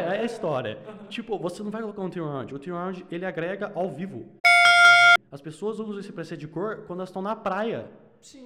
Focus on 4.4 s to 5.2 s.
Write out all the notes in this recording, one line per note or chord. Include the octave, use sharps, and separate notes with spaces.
F5 C#7
F6
F6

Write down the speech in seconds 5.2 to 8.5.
As pessoas usam esse preset de cor quando elas estão na praia. Sim.